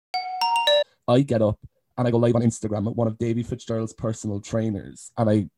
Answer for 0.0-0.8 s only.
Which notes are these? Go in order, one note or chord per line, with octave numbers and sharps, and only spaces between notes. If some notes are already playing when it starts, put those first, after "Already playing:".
F#5
A#5
F7
D5